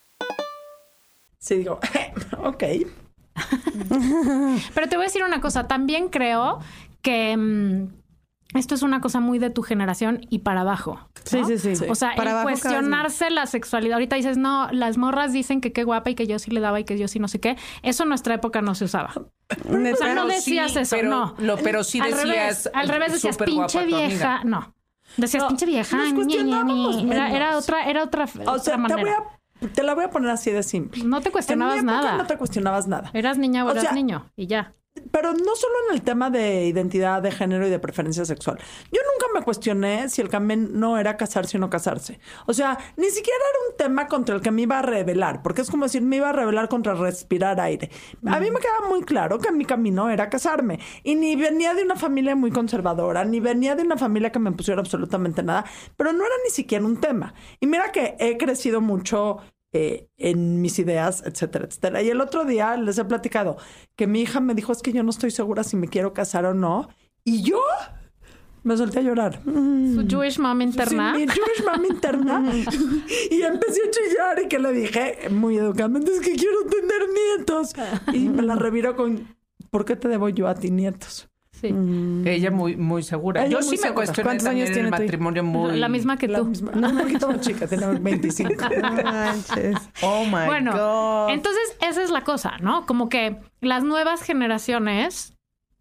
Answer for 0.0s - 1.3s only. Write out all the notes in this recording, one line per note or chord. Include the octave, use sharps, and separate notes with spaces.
B4
G#5
D5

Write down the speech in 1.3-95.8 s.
Sí, digo, ok. Pero te voy a decir una cosa, también creo que mm, esto es una cosa muy de tu generación y para abajo. ¿no? Sí, sí, sí. O sea, Para el cuestionarse la sexualidad. Ahorita dices, no, las morras dicen que qué guapa y que yo sí le daba y que yo sí no sé qué. Eso en nuestra época no se usaba. O sea, no decías sí, eso, pero no. lo- pero sí al decías, Revés, al revés decías, pinche tu amiga". vieja. No. Decías, No, pinche vieja. nos ñe, ñe. Era, otra, era otra, O otra sea, te, manera. voy a, te la voy a poner así de simple. No te cuestionabas En mi época nada. No te cuestionabas nada. Eras niña o, O eras sea, niño y ya. Pero no solo en el tema de identidad de género y de preferencia sexual. Yo nunca me cuestioné si el camino era casarse o no casarse. O sea, ni siquiera era un tema contra el que me iba a rebelar, porque es como decir, me iba a rebelar contra respirar aire. A mí me quedaba muy claro que mi camino era casarme. Y ni venía de una familia muy conservadora, ni venía de una familia que me pusiera absolutamente nada, pero no era ni siquiera un tema. Y mira que he crecido mucho eh, en mis ideas, etcétera, etcétera. Y el otro día les he platicado que mi hija me dijo, es que yo no estoy segura si me quiero casar o no. Y yo me solté a llorar. Su Jewish mom interna. Sí, mi Jewish mom interna. y empecé a chillar y que le dije muy educadamente, es que quiero tener nietos. Y me la reviró con, ¿por qué te debo yo a ti nietos? Sí. Ella muy, muy segura. Ella Yo muy sí me cuestioné ¿Cuántos años el tiene hija? matrimonio muy... La misma que La tú. misma. No, un poquito más chica, tiene 25. No manches. Oh, my Bueno, God. entonces esa es la cosa, ¿no? Como que las nuevas generaciones